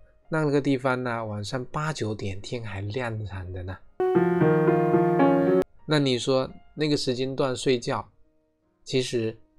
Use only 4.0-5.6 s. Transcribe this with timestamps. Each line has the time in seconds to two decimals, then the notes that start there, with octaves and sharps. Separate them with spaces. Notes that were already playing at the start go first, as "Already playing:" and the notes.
Already playing: F#4
4.15 F3
4.41 D#3
4.67 F4
4.93 F3
5.19 C#4
5.46 F#3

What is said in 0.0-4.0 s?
那个地方呢，晚上八九点天还亮闪的呢。